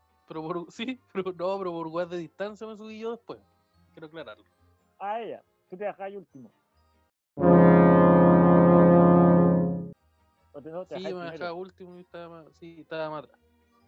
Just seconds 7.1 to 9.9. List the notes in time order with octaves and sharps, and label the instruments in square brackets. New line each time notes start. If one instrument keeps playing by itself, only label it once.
[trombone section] F2 G#2 C#3 F3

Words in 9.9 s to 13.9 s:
O te, no, te Sí, me dejaba último y estaba más, sí, estaba más atrás.